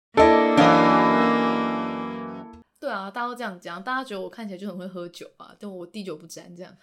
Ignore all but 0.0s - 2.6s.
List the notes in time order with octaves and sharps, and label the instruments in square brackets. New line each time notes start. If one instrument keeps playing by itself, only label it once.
[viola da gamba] A#3 [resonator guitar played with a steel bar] D4 D#5 [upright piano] E4 A4
[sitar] F#2 E3 D#5 [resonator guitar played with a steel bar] D4 C#5 F5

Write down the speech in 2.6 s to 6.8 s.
对啊，大家都这样讲，大家觉得我看起来就很会喝酒啊，但我滴酒不沾这样。